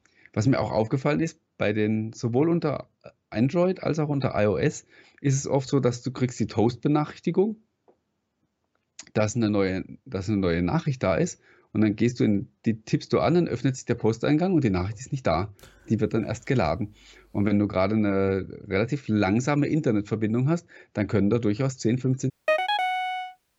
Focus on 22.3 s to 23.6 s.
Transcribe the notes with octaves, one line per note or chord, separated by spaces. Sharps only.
D#5
F#5
G#5
F#5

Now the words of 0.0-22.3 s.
Was mir auch aufgefallen ist, bei den, sowohl unter Android als auch unter iOS, ist es oft so, dass du kriegst die Toast-Benachrichtigung, dass eine neue, dass eine neue Nachricht da ist und dann gehst du in, die tippst du an, dann öffnet sich der Posteingang und die Nachricht ist nicht da. Die wird dann erst geladen. Und wenn du gerade eine relativ langsame Internetverbindung hast, dann können da durchaus 10, 15